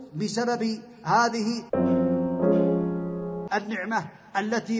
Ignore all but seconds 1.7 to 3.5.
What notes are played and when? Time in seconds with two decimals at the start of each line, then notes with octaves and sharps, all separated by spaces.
1.73 F#2 F3 C4
2.40 F3 G#3 C#4 G#4